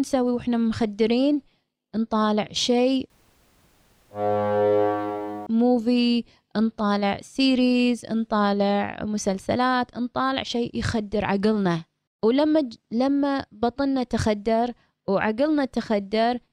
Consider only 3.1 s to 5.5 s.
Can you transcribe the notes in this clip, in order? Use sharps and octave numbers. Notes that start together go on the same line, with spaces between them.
G#2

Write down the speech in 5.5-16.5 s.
movie نطالع series نطالع مسلسلات نطالع شيء يخدر عقلنا. ولما لما بطننا تخدر وعقلنا تخدر